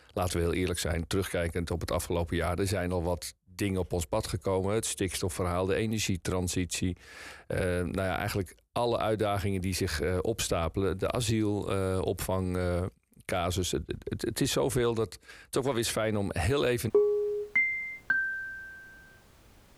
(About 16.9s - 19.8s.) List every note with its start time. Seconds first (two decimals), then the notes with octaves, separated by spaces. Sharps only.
16.95 G#4
17.56 C7
18.10 G6